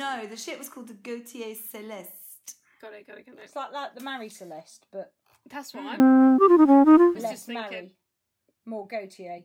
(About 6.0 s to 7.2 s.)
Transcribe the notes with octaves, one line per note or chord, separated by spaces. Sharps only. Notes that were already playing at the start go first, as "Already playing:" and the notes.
Already playing: C4
G4
F4
D#4
C#4
D#4
F4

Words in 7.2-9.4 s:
was less just thinking. Marie, more Gautier.